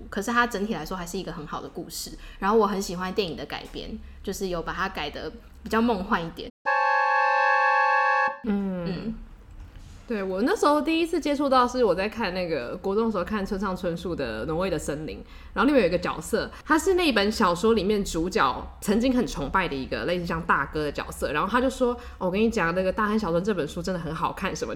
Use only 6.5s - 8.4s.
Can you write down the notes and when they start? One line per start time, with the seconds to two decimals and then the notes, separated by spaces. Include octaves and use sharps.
6.66 C5 C#5 G#5 A5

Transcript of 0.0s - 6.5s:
可是它整体来说还是一个很好的故事，然后我很喜欢电影的改编，就是有把它改的比较梦幻一点。